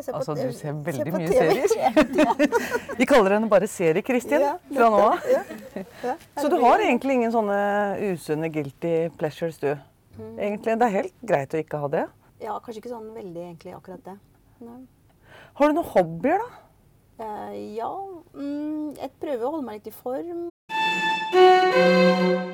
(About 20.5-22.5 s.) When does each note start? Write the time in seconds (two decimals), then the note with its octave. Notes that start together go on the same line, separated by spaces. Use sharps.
20.72 A5
21.33 F#4
21.74 F#3 C5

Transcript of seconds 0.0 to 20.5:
Jeg ser Altså, på, du ser veldig ser mye serier. Vi kaller henne bare Serie-Kristin Ja, fra nå av. Ja, ja. Så du har egentlig ingen sånne usunne guilty pleasures, du? Mm. Egentlig, Det er helt greit å ikke ha det. Ja, kanskje ikke sånn veldig egentlig akkurat det. Nei. Har du noen hobbyer, da? Uh, ja, mm, jeg prøver å holde meg litt i form.